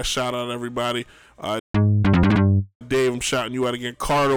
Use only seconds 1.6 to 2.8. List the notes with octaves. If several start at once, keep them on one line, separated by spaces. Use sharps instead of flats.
G#2
G2
F2
G2
G#2
G2